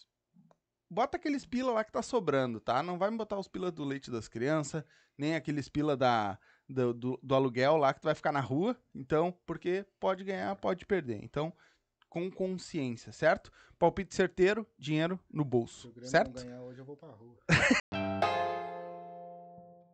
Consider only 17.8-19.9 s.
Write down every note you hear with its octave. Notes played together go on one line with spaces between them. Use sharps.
G2 E5 G5
F3 F4 G#4 A4 C5